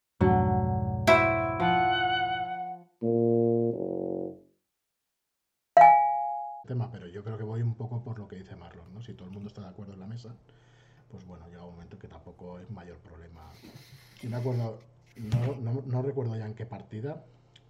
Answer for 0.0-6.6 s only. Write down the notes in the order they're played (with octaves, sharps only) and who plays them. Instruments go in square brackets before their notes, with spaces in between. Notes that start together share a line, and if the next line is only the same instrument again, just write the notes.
[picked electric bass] B1 F2 G#2 [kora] D3 F#3
[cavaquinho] E4 [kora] F#4 C5 E5
[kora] F3 [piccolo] F#5
[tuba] A#2
F#1
[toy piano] F5 G#5